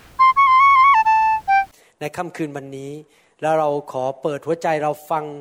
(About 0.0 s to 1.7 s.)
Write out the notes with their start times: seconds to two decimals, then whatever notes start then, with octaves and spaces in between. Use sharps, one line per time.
0.19 C6
0.36 C#6
0.47 C6
0.60 C#6
0.76 C6
0.84 C#6
0.94 A5
1.05 A5
1.48 G5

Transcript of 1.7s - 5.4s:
ในค่ำคืนวันนี้แล้วเราขอเปิดหัวใจเราฟัง